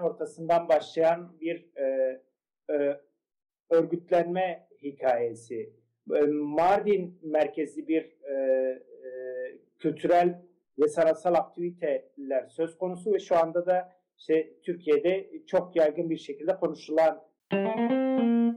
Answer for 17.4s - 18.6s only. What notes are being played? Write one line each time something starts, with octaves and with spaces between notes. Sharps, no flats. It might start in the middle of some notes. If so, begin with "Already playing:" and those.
G3
A3
A#3
C4
A#3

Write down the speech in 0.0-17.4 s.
ortasından başlayan bir e, e, örgütlenme hikayesi. E, Mardin merkezli bir e, e, kültürel ve sanatsal aktiviteler söz konusu ve şu anda da işte Türkiye'de çok yaygın bir şekilde konuşulan